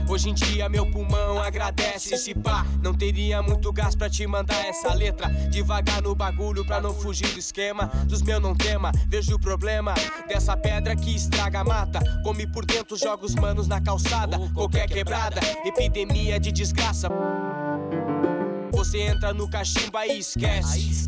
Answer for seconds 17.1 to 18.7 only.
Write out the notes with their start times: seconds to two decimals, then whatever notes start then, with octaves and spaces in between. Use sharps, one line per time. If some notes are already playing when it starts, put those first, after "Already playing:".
Already playing: F3 G3
17.18 D4
17.43 D3
17.67 G2
17.91 E3 A#3
18.08 D3
18.16 D4
18.23 F3
18.40 F3 G3